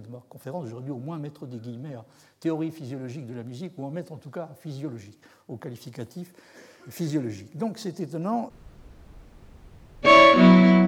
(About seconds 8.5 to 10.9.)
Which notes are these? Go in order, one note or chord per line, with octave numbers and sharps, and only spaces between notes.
E4 C#5 D5
F#3 B3 E4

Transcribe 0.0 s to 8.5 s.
de ma conférence. J'aurais dû au moins mettre des guillemets à théorie physiologique de la musique, ou en mettre en tout cas à physiologique, au qualificatif physiologique. Donc c'est étonnant.